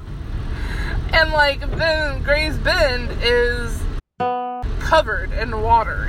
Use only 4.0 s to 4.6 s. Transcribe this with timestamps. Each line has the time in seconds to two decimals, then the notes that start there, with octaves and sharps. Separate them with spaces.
4.20 B3